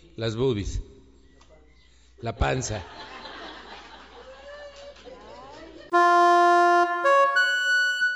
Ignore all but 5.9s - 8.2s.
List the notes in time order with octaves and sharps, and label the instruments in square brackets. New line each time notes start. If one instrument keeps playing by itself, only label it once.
[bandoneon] F4
C#5
F#6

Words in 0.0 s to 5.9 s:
las boobies. La panza.